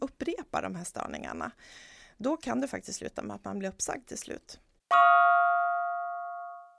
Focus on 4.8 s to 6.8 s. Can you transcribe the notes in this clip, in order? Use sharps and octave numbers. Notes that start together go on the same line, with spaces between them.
F5 C#6 D#6 F6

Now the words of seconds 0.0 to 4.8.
upprepar de här störningarna, då kan det faktiskt sluta med att man blir uppsagd till slut.